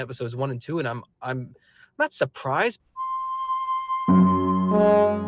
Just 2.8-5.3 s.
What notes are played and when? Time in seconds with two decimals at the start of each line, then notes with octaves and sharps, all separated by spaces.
2.97 C6
4.08 F#2
4.71 G#3